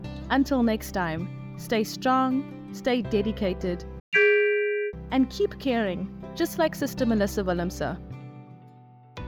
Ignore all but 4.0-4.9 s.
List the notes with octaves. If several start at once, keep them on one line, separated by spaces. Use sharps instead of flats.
G#4 G6 G#6 B6 D7 F7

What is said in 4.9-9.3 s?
and keep caring, just like Sister Melissa Willemse.